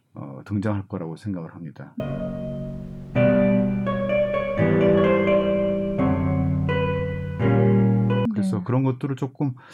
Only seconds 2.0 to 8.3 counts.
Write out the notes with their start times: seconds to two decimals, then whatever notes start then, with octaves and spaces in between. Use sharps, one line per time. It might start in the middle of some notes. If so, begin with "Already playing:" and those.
Already playing: C#3 F#3 A#3 D#5
3.15 B2 G3 B3 D5
3.87 C#5
4.09 D5
4.34 C#5
4.57 G#2 E3 G3 B3 D5
4.81 D5
4.97 C#5
5.04 C5
5.27 D5
5.98 F#2 D3 F#3 C4 C#5
6.69 B4
7.40 A#2 G3 A#3 C#4
8.10 B4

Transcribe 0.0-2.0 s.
어, 등장할 거라고 생각을 합니다.